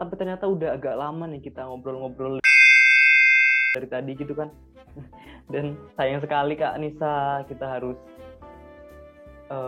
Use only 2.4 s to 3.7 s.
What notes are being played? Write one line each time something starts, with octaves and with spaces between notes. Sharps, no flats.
G6 C7 C#7 D#7 E7